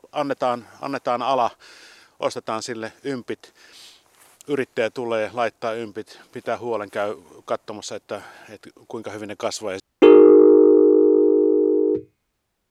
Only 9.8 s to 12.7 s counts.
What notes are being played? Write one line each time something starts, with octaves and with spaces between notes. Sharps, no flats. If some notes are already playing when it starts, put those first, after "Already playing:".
D#4 F#4 G#4 A#4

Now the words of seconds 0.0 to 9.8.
annetaan, annetaan ala, ostetaan sille ympit, yrittäjä tulee, laittaa ympit, pitää huolen, käy katsomassa, että, että kuinka hyvin ne kasvaa ja